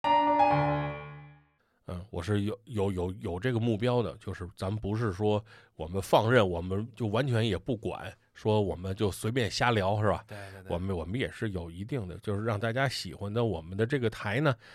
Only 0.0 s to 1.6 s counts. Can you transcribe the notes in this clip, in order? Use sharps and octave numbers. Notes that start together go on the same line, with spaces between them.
D4 A#5
D4
G#5
D2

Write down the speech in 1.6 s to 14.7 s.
嗯，我是有有有有这个目标的，就是咱们不是说我们放任，我们就完全也不管，说我们就随便瞎聊，是吧？对对对，我们我们也是有一定的，就是让大家喜欢的，我们的这个台呢